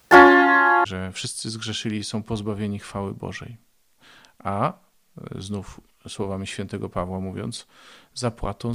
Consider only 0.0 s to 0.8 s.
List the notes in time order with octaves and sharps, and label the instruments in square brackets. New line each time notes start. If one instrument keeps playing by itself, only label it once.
[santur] C#4 F4 A5